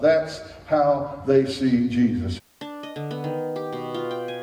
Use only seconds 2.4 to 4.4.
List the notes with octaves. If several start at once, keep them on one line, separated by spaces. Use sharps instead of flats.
D4
D#5
D3
B3
D#3
G4
B2
F4
G5
G#5